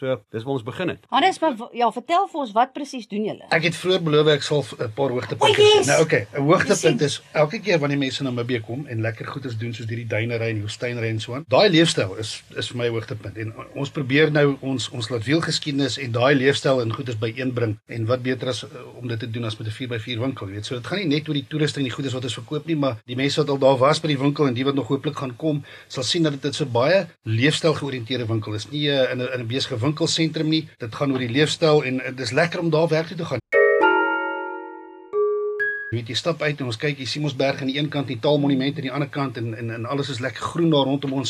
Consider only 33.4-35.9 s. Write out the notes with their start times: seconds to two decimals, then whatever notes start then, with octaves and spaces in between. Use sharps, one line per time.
33.52 G#4 A#4 C#5 D#5 A#6 C#7
33.80 E4 F#4 A5 A#5 F6 F7
35.13 G#4
35.60 G#6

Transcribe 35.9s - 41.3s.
Weet jy stap uit en ons kyk hier Simonsberg aan die een kant die Taalmonument aan die ander kant en en en alles is lekker groen daar rondom ons.